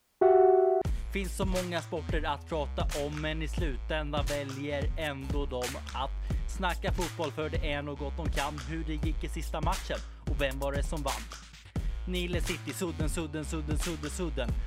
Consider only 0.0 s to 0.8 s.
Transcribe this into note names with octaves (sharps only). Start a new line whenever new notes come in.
F#4 G4 E5 F#5